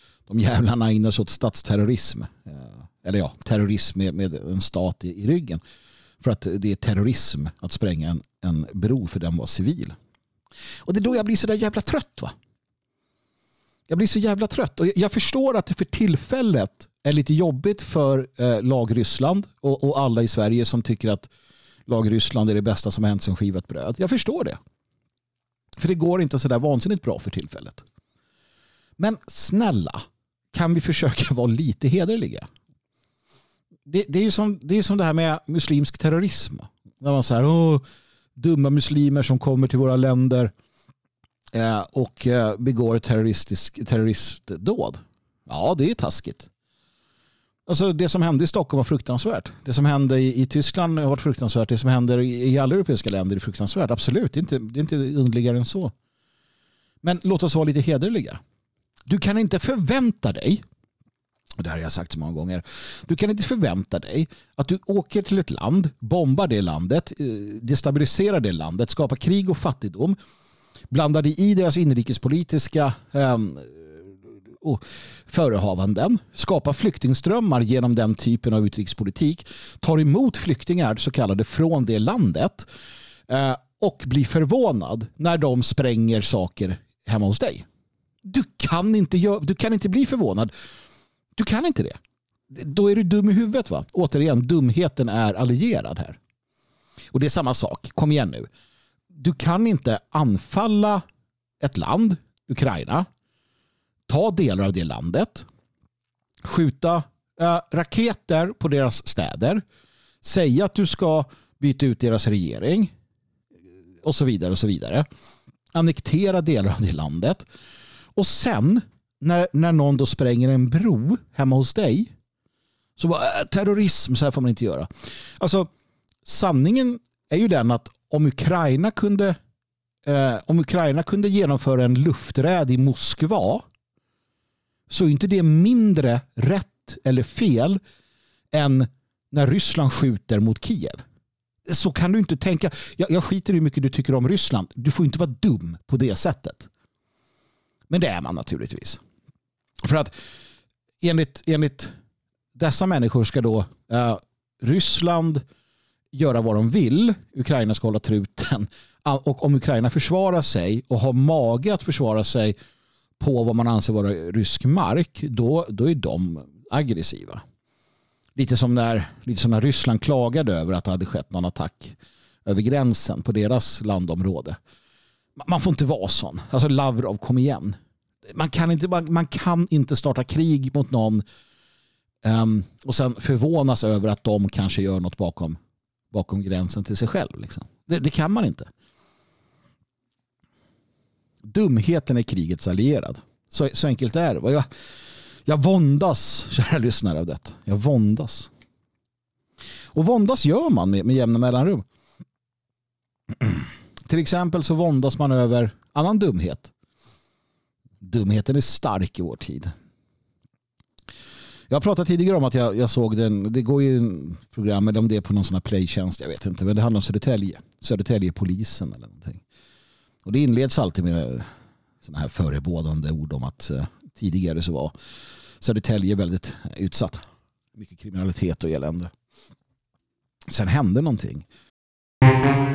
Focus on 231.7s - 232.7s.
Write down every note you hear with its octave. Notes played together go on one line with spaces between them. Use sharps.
C3
C#3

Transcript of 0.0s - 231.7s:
de jävlarna ägnar sig åt statsterrorism. Eller ja, terrorism med, med en stat i, i, ryggen. För att det är terrorism att spränga en, en bro för den var civil. Och det är då jag blir så där jävla trött va. Jag blir så jävla trött. Och jag förstår att det för tillfället är lite jobbigt för eh, lag Ryssland och, och, alla i Sverige som tycker att lag Ryssland är det bästa som har hänt sedan skivat bröd. Jag förstår det. För det går inte så där vansinnigt bra för tillfället. Men snälla, kan vi försöka vara lite hederliga? Det, det är ju som, det, är som det här med muslimsk terrorism. När man säger dumma muslimer som kommer till våra länder Eh, och eh, begår terroristisk, terroristdåd. Ja, det är taskigt. Alltså det som hände i Stockholm var fruktansvärt. Det som hände i, i Tyskland har varit fruktansvärt. Det som händer i, i alla europeiska länder är fruktansvärt. Absolut, det är inte, det är inte underligare än så. Men låt oss vara lite hederliga. Du kan inte förvänta dig, och det här har jag sagt så många gånger, du kan inte förvänta dig att du åker till ett land, bombar det landet, eh, destabiliserar det landet, skapar krig och fattigdom blandar dig i deras inrikespolitiska eh, förehavanden, skapar flyktingströmmar genom den typen av utrikespolitik, tar emot flyktingar så kallade från det landet eh, och blir förvånad när de spränger saker hemma hos dig. Du kan inte, du kan inte bli förvånad. Du kan inte det. Då är du dum i huvudet. va? Återigen, dumheten är allierad här. Och det är samma sak. Kom igen nu du kan inte anfalla ett land, Ukraina, ta delar av det landet, skjuta äh, raketer på deras städer, säga att du ska byta ut deras regering och så vidare och så vidare. Annektera delar av det landet och sen när, när någon då spränger en bro hemma hos dig så bara äh, terrorism, så här får man inte göra. Alltså sanningen är ju den att om Ukraina kunde eh, om Ukraina kunde genomföra en lufträd i Moskva så är inte det mindre rätt eller fel än när Ryssland skjuter mot Kiev. Så kan du inte tänka. Jag, jag skiter i hur mycket du tycker om Ryssland. Du får inte vara dum på det sättet. Men det är man naturligtvis. För att enligt, enligt dessa människor ska då eh, Ryssland göra vad de vill. Ukraina ska hålla truten. Och om Ukraina försvarar sig och har mage att försvara sig på vad man anser vara rysk mark, då, då är de aggressiva. Lite som, när, lite som när Ryssland klagade över att det hade skett någon attack över gränsen på deras landområde. Man får inte vara sån. Alltså Lavrov, kom igen. Man kan inte, man, man kan inte starta krig mot någon um, och sen förvånas över att de kanske gör något bakom, bakom gränsen till sig själv. Liksom. Det, det kan man inte. Dumheten är krigets allierad. Så, så enkelt är det. Jag, jag våndas, kära lyssnare, av detta. Jag våndas. Och våndas gör man med, med jämna mellanrum. Till exempel så våndas man över annan dumhet. Dumheten är stark i vår tid. Jag har pratat tidigare om att jag, jag såg den, det går ju en program, eller om det är på någon sån här playtjänst, jag vet inte, men det handlar om Södertälje. Södertäljepolisen eller någonting. Och det inleds alltid med sådana här förebådande ord om att eh, tidigare så var Södertälje väldigt utsatt. Mycket kriminalitet och elände. Sen hände någonting.